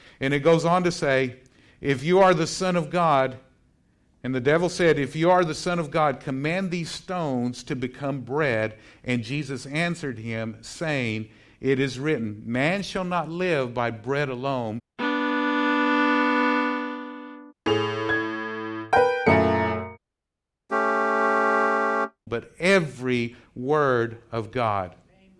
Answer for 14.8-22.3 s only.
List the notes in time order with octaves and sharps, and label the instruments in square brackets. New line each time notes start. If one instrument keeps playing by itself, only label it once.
[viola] B3 D4
[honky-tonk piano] A2 F7 [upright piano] G#4
[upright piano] G#6
[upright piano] A#4 B4 [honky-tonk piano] G5
[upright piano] F#2 A3 [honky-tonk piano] A#2 E4 C#7
[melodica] A3 C#4 G4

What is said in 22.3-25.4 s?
but every word of God.